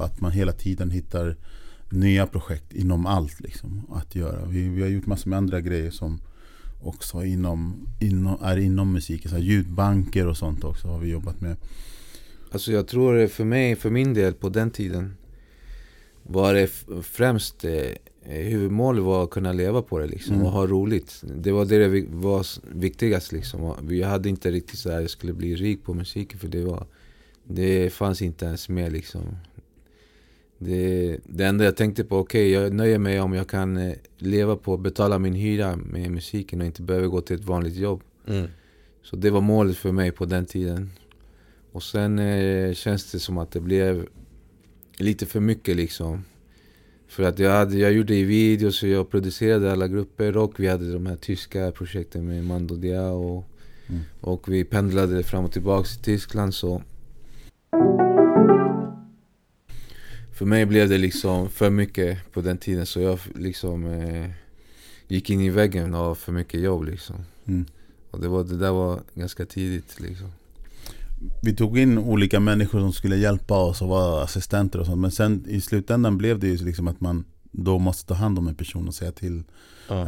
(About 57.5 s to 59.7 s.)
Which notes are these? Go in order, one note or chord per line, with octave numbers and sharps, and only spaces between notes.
E4
B2 G3 F#4
F#4
E4 G4
C#3 F#3 A3 A4
G4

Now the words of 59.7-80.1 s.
för mig blev det liksom för mycket på den tiden så jag liksom eh, gick in i väggen av för mycket jobb liksom. Mm. Och det, var, det där var ganska tidigt liksom. Vi tog in olika människor som skulle hjälpa oss och vara assistenter och sånt. Men sen i slutändan blev det ju liksom att man då måste ta hand om en person och säga till. Uh -huh.